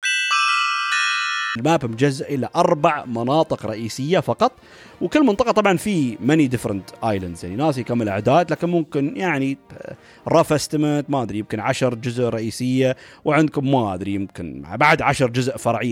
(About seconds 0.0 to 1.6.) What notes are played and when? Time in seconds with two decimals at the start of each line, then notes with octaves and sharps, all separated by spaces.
0.03 F#6 G6 B6 E7 F#7
0.31 D6 E6 G6 D#7 E7
0.48 F6 B6
0.91 D6 F#6 A6 A#6 D#7 E7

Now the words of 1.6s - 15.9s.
ال map مجزء إلى أربع مناطق رئيسية فقط. وكل منطقة طبعا في many different islands يعني ناسي كم الأعداد لكن ممكن يعني rough estimate ما أدري يمكن 10 جزر رئيسية. وعندكم ما أدري يمكن بعد 10 جزر فرعية.